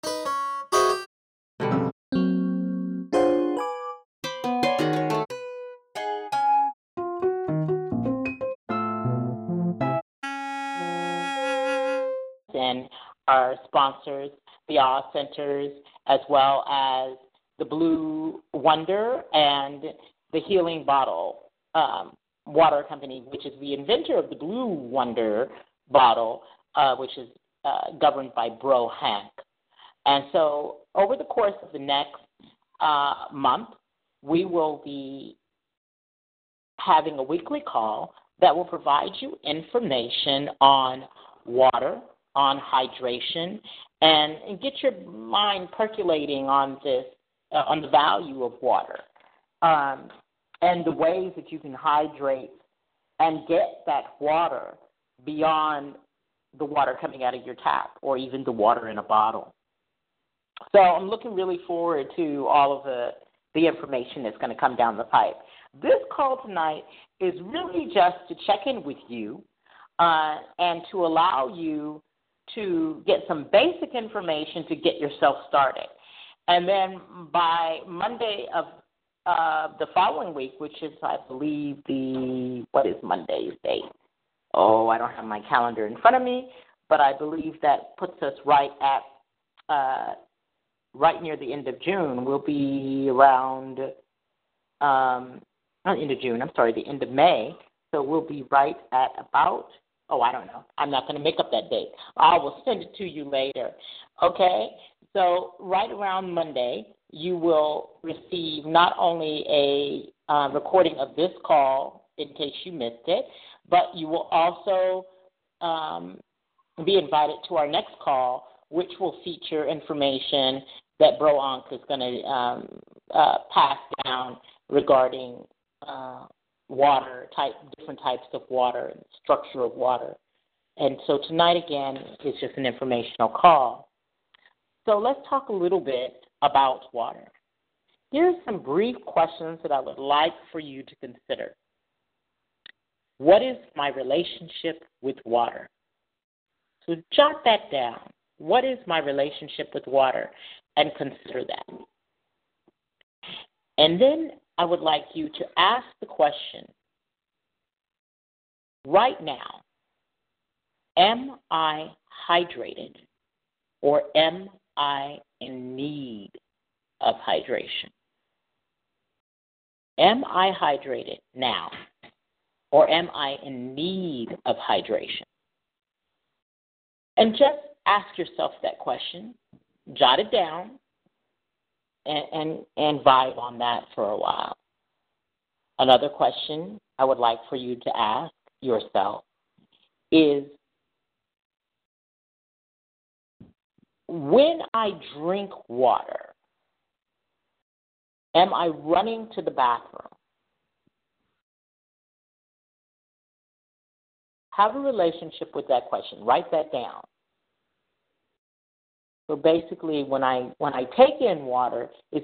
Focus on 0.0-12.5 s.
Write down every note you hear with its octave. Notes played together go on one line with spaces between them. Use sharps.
D#4 B4
C#4
F#4 G#4 B4 C5 D#5 E5
G4
B2 D3 G3
F2 C#3 E6
F#3 A#3 C4
D4 F4 G#4 C5 C#5 F#5
B4 G#5 D6
C5 B5 D6
B3
C#5 D5 G#5 C6
D#3 F#4 G#4 F#5
G#3 C#5
A3 A4
B4
D#4 G#4 F#5
C#4 G#5
F4
F#4
D#3
F#4
A#1
C4
D#7
C5
A2 F4 E6
B2
F3
C3 E4 E5 G#5
C#4
F3
C5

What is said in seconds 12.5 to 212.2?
and our sponsors, the Awe Centers, as well as the Blue Wonder and the Healing Bottle. Um, water company, which is the inventor of the Blue Wonder bottle, uh, which is uh, governed by Bro Hank. And so, over the course of the next uh, month, we will be having a weekly call that will provide you information on water, on hydration, and, and get your mind percolating on this, uh, on the value of water. Um, and the ways that you can hydrate and get that water beyond the water coming out of your tap or even the water in a bottle. So I'm looking really forward to all of the, the information that's going to come down the pipe. This call tonight is really just to check in with you uh, and to allow you to get some basic information to get yourself started. And then by Monday of uh, the following week, which is, I believe, the what is Monday's date? Oh, I don't have my calendar in front of me, but I believe that puts us right at uh, right near the end of June. We'll be around um, not the end of June. I'm sorry, the end of May. So we'll be right at about. Oh, I don't know. I'm not going to make up that date. I will send it to you later. Okay. So right around Monday, you will receive not only a uh, recording of this call in case you missed it, but you will also um, be invited to our next call, which will feature information that Bro Ankh is going to um, uh, pass down regarding uh, water, type different types of water, and structure of water. And so tonight again is just an informational call. So let's talk a little bit about water. Here are some brief questions that I would like for you to consider. What is my relationship with water? So jot that down. What is my relationship with water? And consider that. And then I would like you to ask the question right now Am I hydrated or am I in need of hydration? Am I hydrated now or am I in need of hydration? And just ask yourself that question, jot it down, and, and, and vibe on that for a while. Another question I would like for you to ask yourself is when I drink water, am I running to the bathroom? Have a relationship with that question. Write that down. So basically, when I when I take in water, is